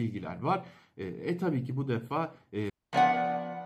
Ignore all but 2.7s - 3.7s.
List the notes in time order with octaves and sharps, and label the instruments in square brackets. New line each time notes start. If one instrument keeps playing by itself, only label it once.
[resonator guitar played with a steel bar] F3 B3 D5 F#5